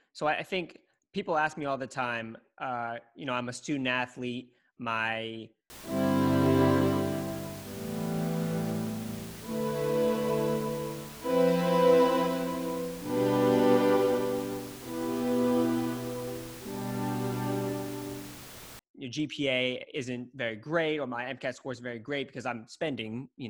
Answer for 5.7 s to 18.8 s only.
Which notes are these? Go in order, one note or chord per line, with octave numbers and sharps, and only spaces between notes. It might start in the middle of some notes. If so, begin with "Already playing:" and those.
G2 D3 G3 C4 E4
A2 E3 G3 B3
D3 A3 E4 B4
F3 C4 E4 B4
B2 G3 D4 G4 B4
B2 B3 E4 G4 B4
B2 G3 D4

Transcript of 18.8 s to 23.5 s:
GPA isn't very great or my MCAT score is very great because I'm spending, you